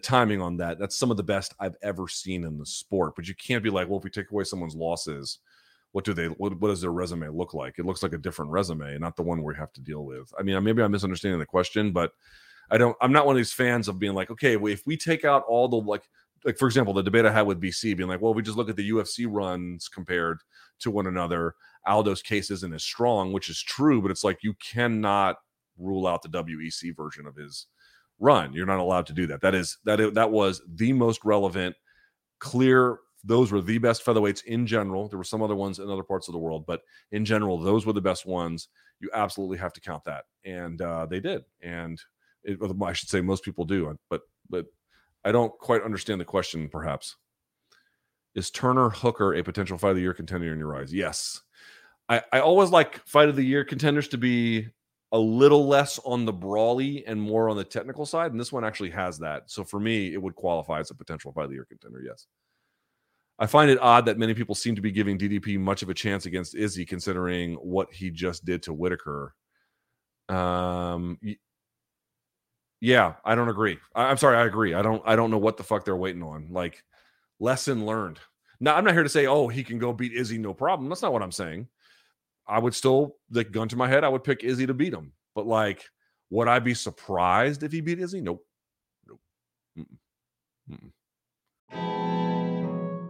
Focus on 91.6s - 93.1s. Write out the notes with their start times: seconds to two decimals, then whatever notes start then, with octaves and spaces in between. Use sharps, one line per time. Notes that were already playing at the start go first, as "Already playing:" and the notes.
91.71 B2 F3 G#3 C4 E4 G#4 A5 G6
92.62 E3 G#4 C#5 A#5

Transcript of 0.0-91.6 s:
timing on that, that's some of the best I've ever seen in the sport. But you can't be like, well, if we take away someone's losses, what do they what, what does their resume look like? It looks like a different resume, not the one we have to deal with. I mean, maybe I'm misunderstanding the question, but I don't I'm not one of these fans of being like, okay, if we take out all the like like for example, the debate I had with BC being like, well, we just look at the UFC runs compared to one another. Aldo's case isn't as strong, which is true, but it's like you cannot rule out the WEC version of his run. You're not allowed to do that. That is that that was the most relevant, clear. Those were the best featherweights in general. There were some other ones in other parts of the world, but in general, those were the best ones. You absolutely have to count that, and uh, they did. And it, I should say most people do, but but I don't quite understand the question. Perhaps is Turner Hooker a potential fight of the year contender in your eyes? Yes. I, I always like fight of the year contenders to be a little less on the brawly and more on the technical side. And this one actually has that. So for me, it would qualify as a potential fight of the year contender. Yes. I find it odd that many people seem to be giving DDP much of a chance against Izzy, considering what he just did to Whittaker. Um, yeah, I don't agree. I, am sorry, I agree. I don't. I don't know what the fuck they're waiting on. Like, lesson learned. Now, I'm not here to say, oh, he can go beat Izzy, no problem. That's not what I'm saying. I would still, the gun to my head, I would pick Izzy to beat him. But like, would I be surprised if he beat Izzy? Nope. Nope. Mm-mm.